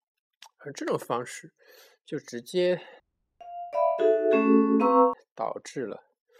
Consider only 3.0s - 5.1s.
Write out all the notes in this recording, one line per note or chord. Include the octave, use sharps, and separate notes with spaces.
F5
D5 E5 F5 B5
D#4 F#4 G#4 A4 E5
A3 C#4 F#4 G#4 A4
C4 B4 F5 A#5 C#6 E6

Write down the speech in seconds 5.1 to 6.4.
导致了